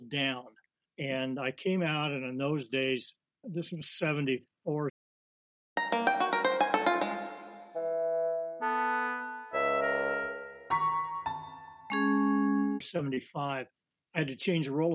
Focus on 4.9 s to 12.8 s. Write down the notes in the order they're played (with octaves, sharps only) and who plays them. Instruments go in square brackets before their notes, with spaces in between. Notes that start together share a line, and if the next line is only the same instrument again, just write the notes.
[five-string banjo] A#5
A#3
G5
F#4
A#4
C5
G#5
A4
F4
G#3
[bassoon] E3
[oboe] B3 [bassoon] A4
[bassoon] C#2 [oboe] E5
[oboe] A#4
[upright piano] A#5 C#6 B6
A5
[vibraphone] G#3 C#4 G#4